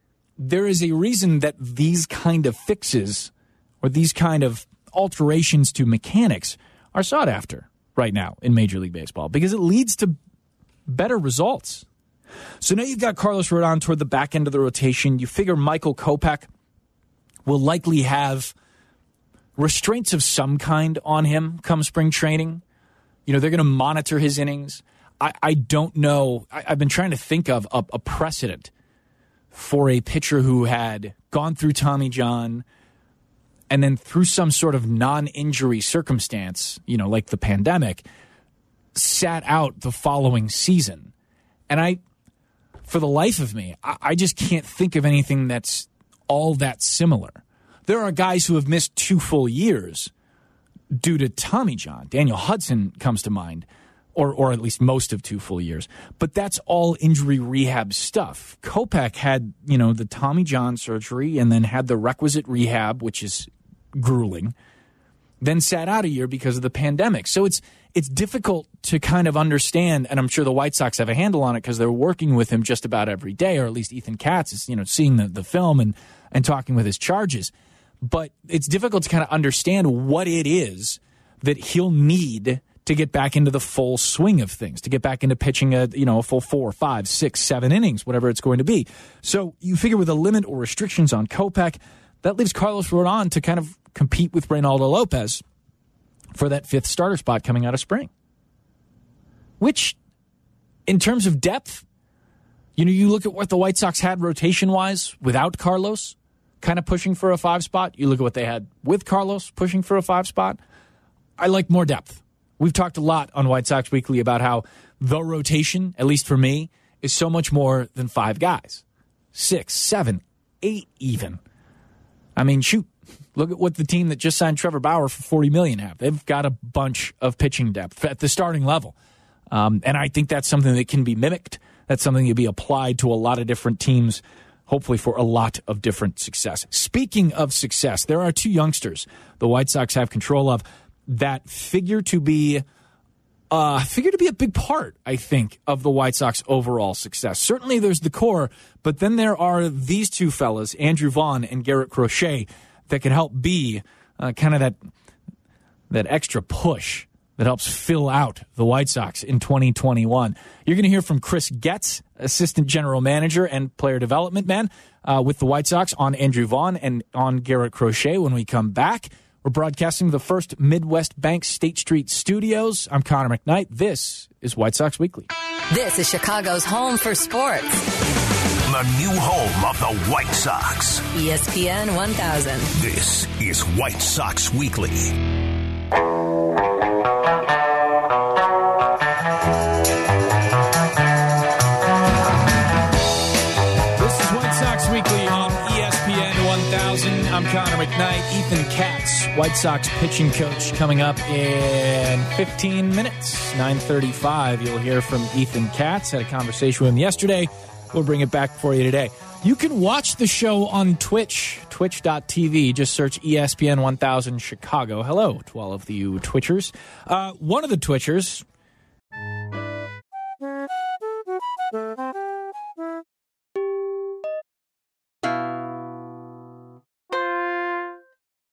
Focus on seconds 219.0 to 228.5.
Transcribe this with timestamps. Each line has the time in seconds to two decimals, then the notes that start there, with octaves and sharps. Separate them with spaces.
219.13 G#2 A5
219.52 D4 E4 B4 D5
220.13 G5
220.40 C#4
220.68 F#5
221.01 A4
221.26 F#4
221.41 B5
221.58 F#5
221.73 A3
221.97 C4
222.14 G4
222.53 G#5
222.77 E4
223.56 G4
224.24 D#5
225.23 B2 E4 F5
227.12 F4 C5